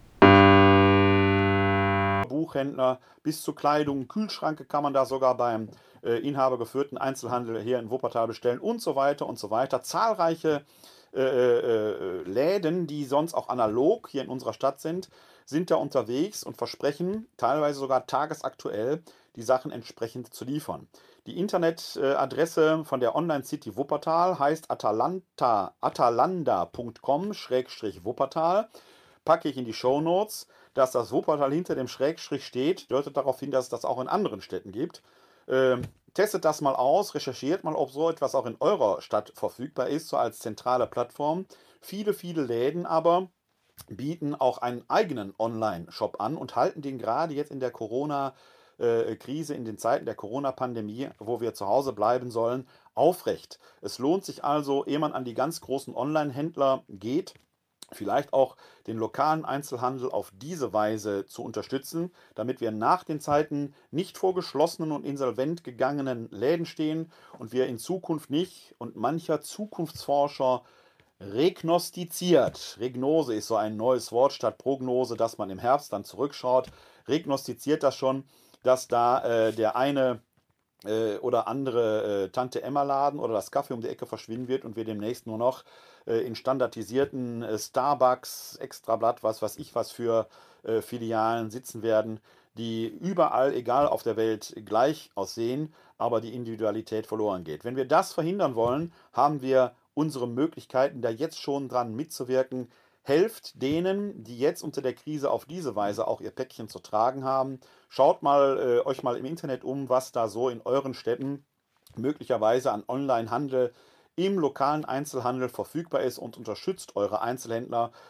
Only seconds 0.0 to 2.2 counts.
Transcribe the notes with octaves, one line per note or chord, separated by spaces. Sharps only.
G2